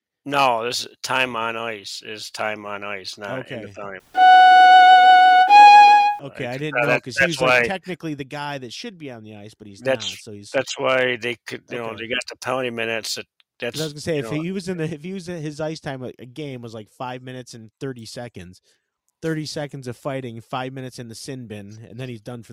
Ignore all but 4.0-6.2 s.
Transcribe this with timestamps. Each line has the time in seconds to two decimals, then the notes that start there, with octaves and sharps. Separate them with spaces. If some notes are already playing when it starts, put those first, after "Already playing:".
4.18 F#5
5.49 G#5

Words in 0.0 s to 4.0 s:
No, this is time on ice is time on ice, not in Okay, the penalty